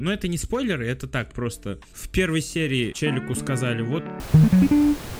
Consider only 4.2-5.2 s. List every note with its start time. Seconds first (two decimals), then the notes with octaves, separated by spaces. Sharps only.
4.34 D#3
4.43 A3
4.52 F#3
4.62 C#4
4.71 D4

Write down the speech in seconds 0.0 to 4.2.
но это не спойлеры, это так просто. В первой серии Челику сказали, вот